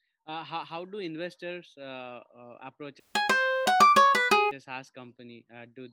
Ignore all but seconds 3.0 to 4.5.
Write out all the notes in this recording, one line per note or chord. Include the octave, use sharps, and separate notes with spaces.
G#5
C5
F#5
D6
C#5
B4
G#4